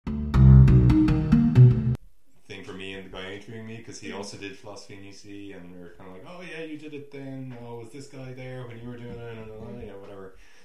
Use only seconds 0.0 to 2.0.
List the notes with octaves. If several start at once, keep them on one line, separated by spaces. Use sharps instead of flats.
D2
C2
B1
D#4
D#3
A#3
B2
D2